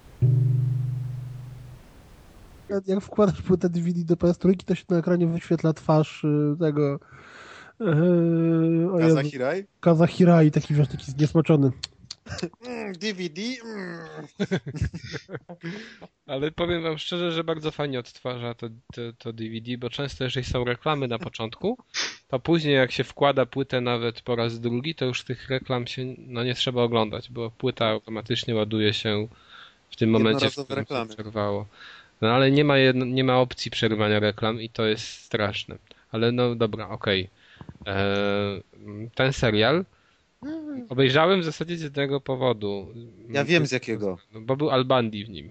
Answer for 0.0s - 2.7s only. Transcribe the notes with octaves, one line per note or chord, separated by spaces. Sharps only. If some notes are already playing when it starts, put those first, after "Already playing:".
B2 D3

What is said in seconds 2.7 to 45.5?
jak, jak wkładasz płytę DVD do PS3, to się na ekranie wyświetla twarz y, tego Eee, Jezu, Kazahiraj? Kazahirai, taki wiesz, taki zniesmaczony. Mm, DVD? Mm. Ale powiem wam szczerze, że bardzo fajnie odtwarza to, to, to DVD, bo często jeżeli są reklamy na początku, to później jak się wkłada płytę nawet po raz drugi, to już tych reklam się no nie trzeba oglądać, bo płyta automatycznie ładuje się w tym momencie, w którym się reklamy. przerwało. No ale nie ma, jedno, nie ma opcji przerywania reklam i to jest straszne. Ale no dobra, okej. Eee, Ten serial obejrzałem w zasadzie z jednego powodu. Ja wiem z jakiego. No, Bo był Albandi w nim.